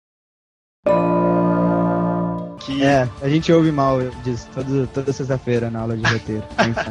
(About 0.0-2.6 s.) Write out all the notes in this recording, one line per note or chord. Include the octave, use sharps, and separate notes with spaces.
A#1 F3 D5 D#5 B5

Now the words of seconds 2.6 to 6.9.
Que É, a gente ouve mal disso todo, toda sexta-feira na aula de roteiro.